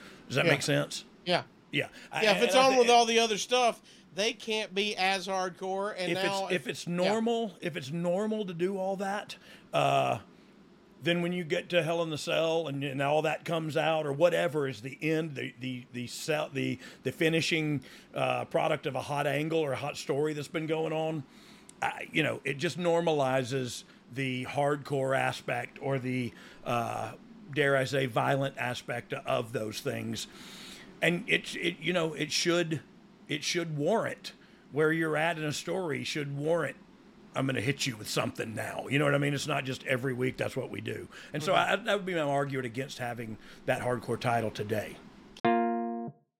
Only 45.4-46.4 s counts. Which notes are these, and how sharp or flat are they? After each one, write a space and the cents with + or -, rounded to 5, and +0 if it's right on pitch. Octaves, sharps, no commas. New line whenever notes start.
A#3 +0 F4 +0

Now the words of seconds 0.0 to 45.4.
Does that Yeah. make sense? Yeah. Yeah. Yeah, if it's I on thi- with all the other stuff, they can't be as hardcore. And if now, it's if it's normal, if it's normal to do all that, uh, then when you get to Hell in the Cell and, and all that comes out or whatever is the end, the the the cell, the the finishing uh, product of a hot angle or a hot story that's been going on, I, you know, it just normalizes the hardcore aspect or the uh, dare I say violent aspect of those things, and it it you know it should it should warrant where you're at in a story should warrant I'm going to hit you with something now. You know what I mean? It's not just every week. That's what we do. And so I, that would be my argument against having that hardcore title today.